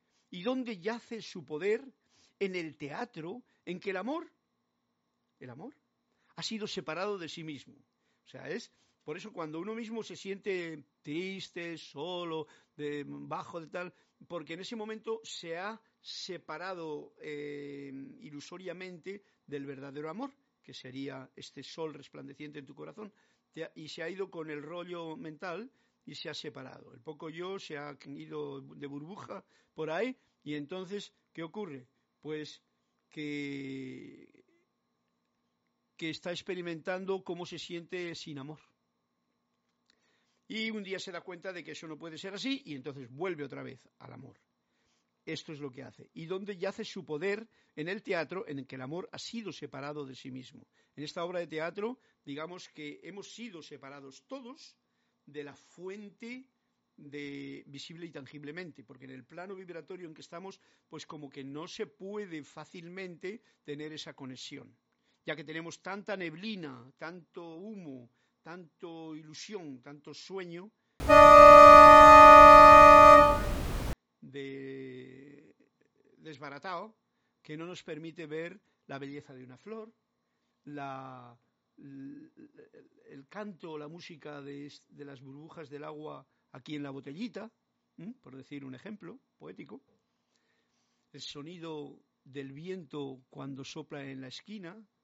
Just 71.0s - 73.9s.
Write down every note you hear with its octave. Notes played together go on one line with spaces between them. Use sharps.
D4 D#5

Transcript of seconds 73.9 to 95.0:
de desbaratado que no nos permite ver la belleza de una flor, la, el, canto o la música de, las burbujas del agua aquí en la botellita, por decir un ejemplo poético, el sonido del viento cuando sopla en la esquina,